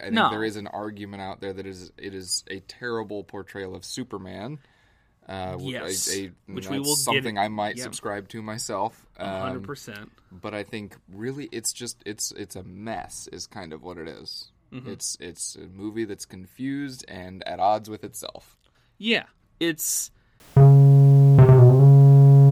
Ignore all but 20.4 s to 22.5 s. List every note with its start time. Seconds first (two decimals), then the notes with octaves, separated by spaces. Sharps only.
20.56 C#3
21.38 C3
21.49 C3
21.58 B2
21.69 C3
21.79 C#3